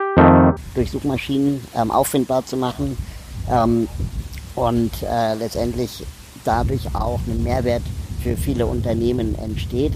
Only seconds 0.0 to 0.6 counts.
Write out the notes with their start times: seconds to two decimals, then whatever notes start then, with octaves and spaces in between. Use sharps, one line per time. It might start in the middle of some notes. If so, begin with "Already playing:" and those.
Already playing: G4
0.17 F2 D#3 A3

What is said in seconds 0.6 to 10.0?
durch Suchmaschinen ähm, auffindbar zu machen ähm, und äh, letztendlich dadurch auch ein Mehrwert für viele Unternehmen entsteht.